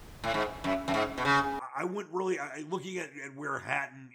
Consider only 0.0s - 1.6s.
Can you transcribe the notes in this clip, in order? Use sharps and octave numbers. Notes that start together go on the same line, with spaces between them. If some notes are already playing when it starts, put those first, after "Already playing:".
A2
G#2
F#2
F#2
G#2
B2
C#3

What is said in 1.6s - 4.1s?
I wouldn't really I, looking at, at, where Hatton